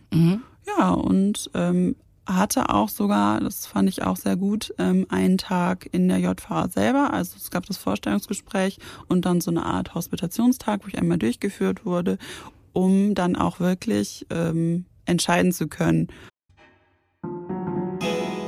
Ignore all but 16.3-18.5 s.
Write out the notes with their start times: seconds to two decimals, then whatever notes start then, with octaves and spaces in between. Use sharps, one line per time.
17.23 F3
17.49 F#3
17.67 F3
17.76 F#3
18.01 E3 F3 G#3 B3 E4 G#4
18.20 F#3